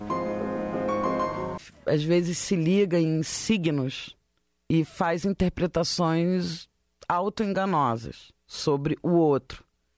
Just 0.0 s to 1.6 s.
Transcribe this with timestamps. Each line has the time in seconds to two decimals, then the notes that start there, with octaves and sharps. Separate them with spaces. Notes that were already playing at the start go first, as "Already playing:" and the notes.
Already playing: G#2
0.09 F3 G#3 C4 C6
0.25 G#2
0.41 F3 G#3 C4
0.57 G#2
0.73 F3 G#3 C4
0.88 G#2 C#6
1.04 F3 G#3 C4 C6
1.20 G#1 C6
1.35 F#3